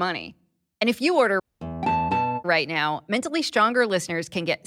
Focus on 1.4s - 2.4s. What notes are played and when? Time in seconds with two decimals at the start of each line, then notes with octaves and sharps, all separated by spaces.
1.61 E2
1.83 G5
1.86 E2 A5
2.11 B2 A5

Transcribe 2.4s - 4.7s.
right now, Mentally Stronger listeners can get